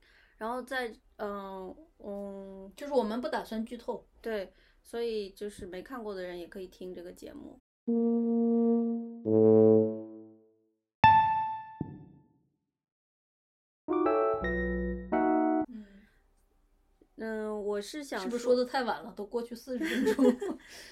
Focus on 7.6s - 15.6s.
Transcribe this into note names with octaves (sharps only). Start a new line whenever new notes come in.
A#3
A2
A5
D#4 F4 F#4 D6
A4 C#5 E5 G5 G#5 E6
B1 F#3 F4 B4 A#6
A#3 D#4 F#4 E5 F#5 G#5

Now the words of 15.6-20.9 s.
嗯，嗯，我是想是不是说的太晚了？都过去四十分钟了。